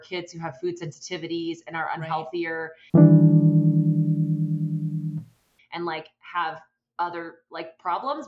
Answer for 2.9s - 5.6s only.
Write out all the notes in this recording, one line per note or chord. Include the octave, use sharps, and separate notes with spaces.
D#3 E3 G3 D4